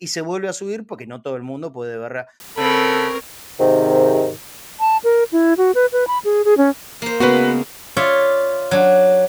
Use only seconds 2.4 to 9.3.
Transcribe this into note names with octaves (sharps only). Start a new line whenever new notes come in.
C#3 C4 A4 A#4 B5
G#2 C3 D#3
A5
A#4
E4
F#4
B4
B4
B5
G#4
G#4
C#4
A#3 C5
C#3 G#3 A#3 B3 F#4 B4
F4 C#5 D5 E5
F#3 D4